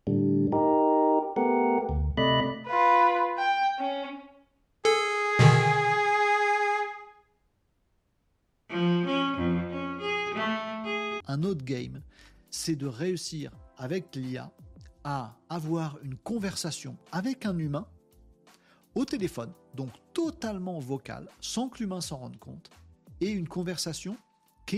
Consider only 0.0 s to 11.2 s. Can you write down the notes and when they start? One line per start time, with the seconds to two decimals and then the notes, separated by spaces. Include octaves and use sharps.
0.07 A2 D3 G3
0.52 D#4 G4 A#4
1.36 A3 B3 G4 A#4 F#5
1.89 D2
2.17 C3 A3 D5 D#5 B5 F#6
2.67 F4 B4
3.38 G5
3.79 C#4
4.85 G#4 A4
5.39 B2 D3 D#3
8.70 F3
9.06 C#4
9.37 F2
9.70 C#4
10.01 G#4
10.35 A3
10.85 G#4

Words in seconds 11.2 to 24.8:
un autre game. C'est de réussir avec l'IA à avoir une conversation avec un humain au téléphone, donc totalement vocale, sans que l'humain s'en rende compte, et une conversation qui